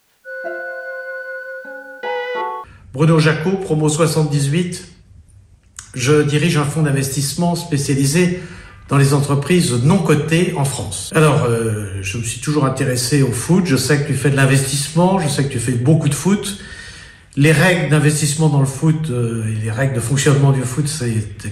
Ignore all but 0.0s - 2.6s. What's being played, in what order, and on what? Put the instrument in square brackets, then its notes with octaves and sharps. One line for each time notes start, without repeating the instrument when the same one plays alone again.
[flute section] C5 F#6
[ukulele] F4 E5 F5
C#4
[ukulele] G#4 G#5 A#5 [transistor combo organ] B4
[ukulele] F#4 G#4 A4 [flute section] C#6